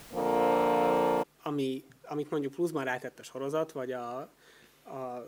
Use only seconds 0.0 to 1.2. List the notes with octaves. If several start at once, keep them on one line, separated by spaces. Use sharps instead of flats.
F2 D3 F3 A#3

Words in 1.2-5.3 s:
Ami, amit mondjuk pluszban rátett a sorozat, vagy a, a,